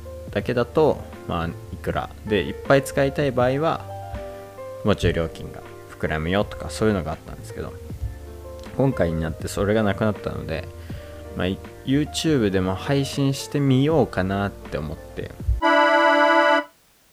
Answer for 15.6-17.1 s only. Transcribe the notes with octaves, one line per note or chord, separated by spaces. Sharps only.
D4 E4 B5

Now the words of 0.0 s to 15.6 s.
だけだとまあいくら。でいっぱい使いたい場合はもうちょい料金が膨らむよとかそういうのがあったんですけど今回になってそれがなくなったので、まあ、YouTube でも配信してみようかなって思って